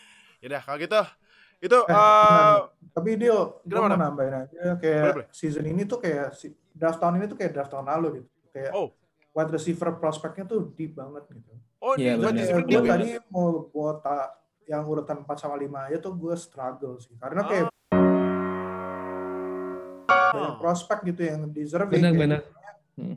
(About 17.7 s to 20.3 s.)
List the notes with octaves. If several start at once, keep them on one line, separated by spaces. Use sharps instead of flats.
F#2 F#3 D#5
C#5 F#5 C#6 D6 F6